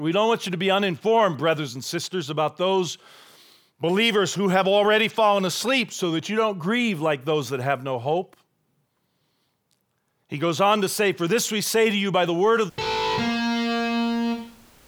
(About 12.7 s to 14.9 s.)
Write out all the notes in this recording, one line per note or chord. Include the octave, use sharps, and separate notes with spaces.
A4 B4
A#3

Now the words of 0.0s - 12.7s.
We don't want you to be uninformed, brothers and sisters, about those believers who have already fallen asleep, so that you don't grieve like those that have no hope. He goes on to say, For this we say to you by the word of